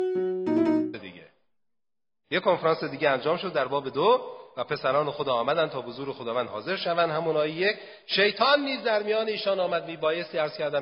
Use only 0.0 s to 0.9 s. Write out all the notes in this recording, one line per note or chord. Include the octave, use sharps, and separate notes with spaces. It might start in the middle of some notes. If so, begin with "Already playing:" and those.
Already playing: F#4
F#3
A#2 D#4
E4
D#4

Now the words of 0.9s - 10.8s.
دیگه. یه کنفرانس دیگه انجام شد در باب دو. و پسران خدا آمدن تا حضور خداوند حاضر شوند. همون آیه یک شیطان نیز در میان ایشان آمد میبایستی عرض کردم